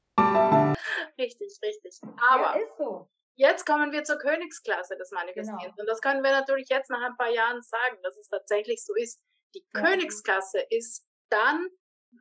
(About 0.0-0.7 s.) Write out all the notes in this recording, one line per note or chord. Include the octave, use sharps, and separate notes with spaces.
G3 A5 D6
E5 A5
D3 E5 A5